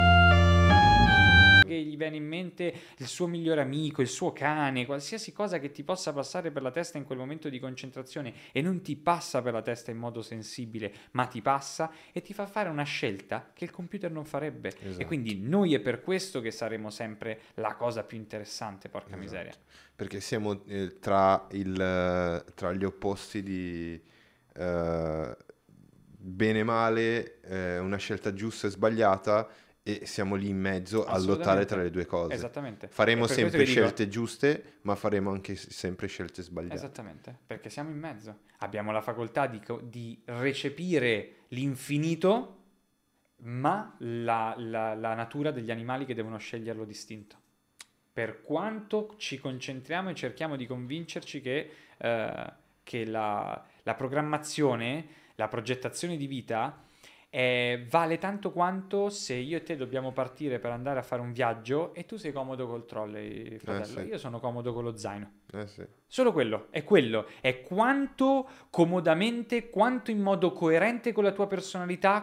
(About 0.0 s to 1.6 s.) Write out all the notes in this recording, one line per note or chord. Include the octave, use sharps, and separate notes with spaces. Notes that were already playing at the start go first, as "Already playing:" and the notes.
Already playing: F2 F5
D5
G2 G#5
G#1 G#2
A#1 A#2
G#2 G5
G2
F2
G2